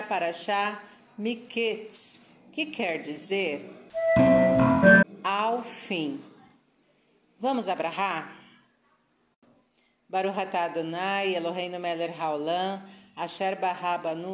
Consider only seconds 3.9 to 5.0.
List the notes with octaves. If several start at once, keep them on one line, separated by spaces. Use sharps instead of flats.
E5
B1 C4
F1
F#3 G#3 A3 D5 G6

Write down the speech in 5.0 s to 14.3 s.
ao fim. Vamos abrahar? Baruch atah Adonai Eloheinu melech haolam asher barabanu